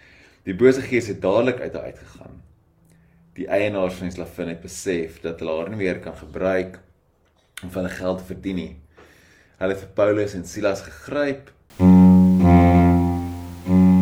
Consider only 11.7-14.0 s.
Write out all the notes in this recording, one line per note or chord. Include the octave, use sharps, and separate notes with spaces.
F#2
F2
F#2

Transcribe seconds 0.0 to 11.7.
Die bose gees het dadelik uit daar uitgegaan. Die eienaars van die slavin het besef dat hulle haar nie meer kan gebruik om van hulle geld te verdien nie. Hulle het vir Paulus en Silas gegryp